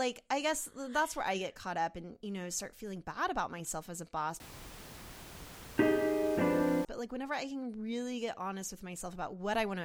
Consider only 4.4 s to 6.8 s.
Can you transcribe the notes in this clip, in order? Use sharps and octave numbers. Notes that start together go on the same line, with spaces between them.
D#4 G4 G#4 C#5 D#5
F3 A#3 C4 D4 B4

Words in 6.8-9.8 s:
But like, whenever I can really get honest with myself about what I want to